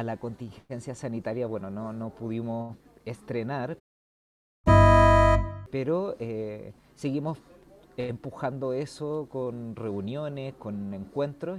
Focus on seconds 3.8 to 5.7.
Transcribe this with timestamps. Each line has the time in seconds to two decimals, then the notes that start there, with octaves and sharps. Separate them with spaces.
4.67 G1 E4 D#5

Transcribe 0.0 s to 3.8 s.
la contingencia sanitaria, bueno, no, no pudimos estrenar,